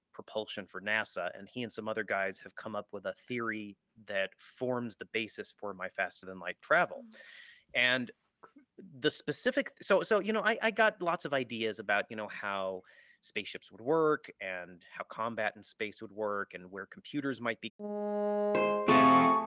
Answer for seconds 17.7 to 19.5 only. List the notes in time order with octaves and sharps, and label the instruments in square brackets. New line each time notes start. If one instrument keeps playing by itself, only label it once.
[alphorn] G#3
[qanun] C5
[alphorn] C3 [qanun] A3 G#4 [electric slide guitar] C4 F4 A4 [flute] C#6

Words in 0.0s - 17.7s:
propulsion for NASA, and he and some other guys have come up with a theory that forms the basis for my faster than light travel. And the specific so so you know I, I got lots of ideas about you know how spaceships would work and how combat in space would work and where computers might be